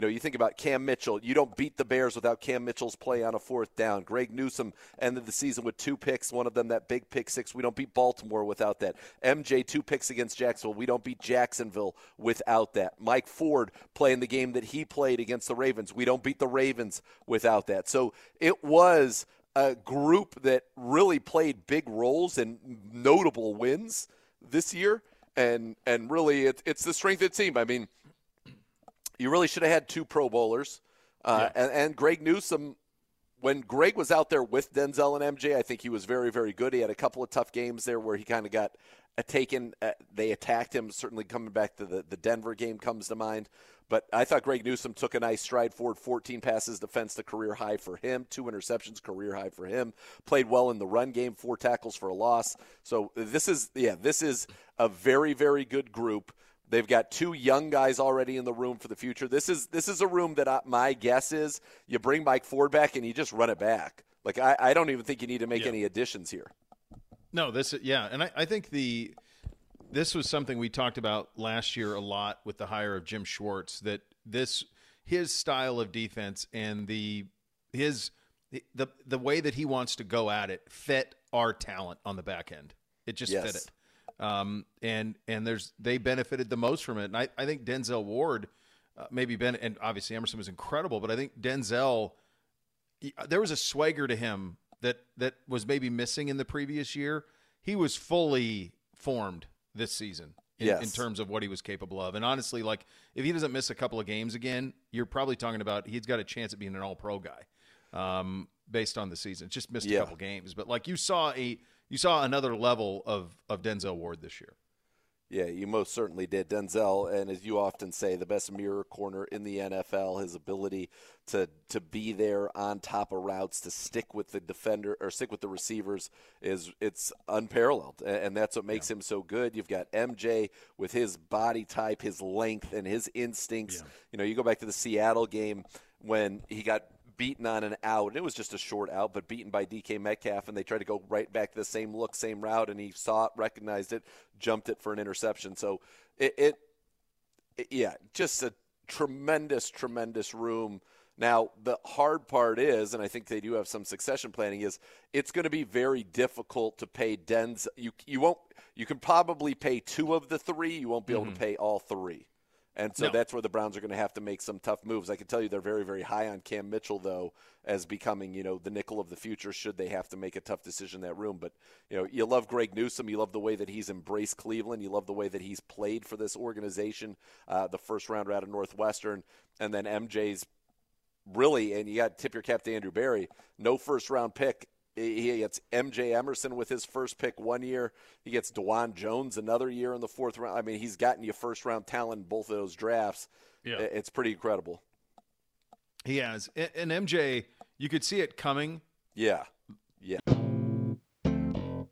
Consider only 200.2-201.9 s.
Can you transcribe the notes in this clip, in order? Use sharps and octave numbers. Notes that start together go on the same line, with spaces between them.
A2 C3 E3 F3
D2 F3 A3 C4
F1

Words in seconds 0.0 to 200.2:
know, you think about Cam Mitchell. You don't beat the Bears without Cam Mitchell's play on a fourth down. Greg Newsome ended the season with two picks. One of them that big pick six. We don't beat Baltimore without that. MJ two picks against Jacksonville. We don't beat Jacksonville without that. Mike Ford playing the game that he played against the Ravens. We don't beat the Ravens without that. So it was a group that really played big roles and notable wins this year and and really it, it's the strength of the team. I mean, you really should have had two Pro Bowlers, uh, yeah. and, and Greg Newsome. When Greg was out there with Denzel and MJ, I think he was very, very good. He had a couple of tough games there where he kind of got taken. Uh, they attacked him. Certainly, coming back to the, the Denver game comes to mind. But I thought Greg Newsome took a nice stride forward. 14 passes defense, the career high for him. Two interceptions, career high for him. Played well in the run game, four tackles for a loss. So this is, yeah, this is a very, very good group. They've got two young guys already in the room for the future. This is this is a room that I, my guess is you bring Mike Ford back and you just run it back. Like I, I don't even think you need to make yeah. any additions here. No, this yeah, and I, I think the this was something we talked about last year a lot with the hire of Jim Schwartz. That this his style of defense and the his the the way that he wants to go at it fit our talent on the back end. It just yes. fit it. Um, and and there's they benefited the most from it. And I, I think Denzel Ward uh, maybe Ben and obviously Emerson was incredible, but I think Denzel he, there was a swagger to him that that was maybe missing in the previous year. He was fully formed this season in, yes. in, terms of what he was capable of. And honestly, like if he doesn't miss a couple of games again, you're probably talking about he's got a chance at being an All Pro guy, um, based on the season. Just missed yeah. a couple games, but like you saw a you saw another level of of Denzel Ward this year. Yeah, you most certainly did. Denzel, and as you often say, the best mirror corner in the NFL, his ability to to be there on top of routes, to stick with the defender or stick with the receivers is it's unparalleled. And that's what makes yeah. him so good. You've got MJ with his body type, his length, and his instincts. Yeah. You know, you go back to the Seattle game when he got beaten on an out. And It was just a short out, but beaten by DK Metcalf, and they tried to go right back to the same look, same route, and he saw it, recognized it, jumped it for an interception. So it, it, it yeah, just a tremendous, tremendous room. Now, the hard part is, and I think they do have some succession planning, is it's going to be very difficult to pay Denz. You, you won't, you can probably pay two of the three. You won't be mm-hmm. able to mm-hmm. pay all three. And so no. that's where the Browns are going to have to make some tough moves. I can tell you they're very, very high on Cam Mitchell, though, as becoming, you know, the nickel of the future should they have to make a tough decision in that room. But, you know, you love Greg Newsome. You love the way that he's embraced Cleveland. You love the way that he's played for this organization, uh, the first rounder out of Northwestern. And then MJ's really, and you got to tip your cap to Andrew Berry, no first round pick he gets MJ Emerson with his first pick one year. He gets Dawand Jones another year in the fourth round. I mean, he's gotten you first round talent in both of those drafts. Yeah. It's pretty incredible. He has. And MJ, you could see it coming. Yeah. Yeah.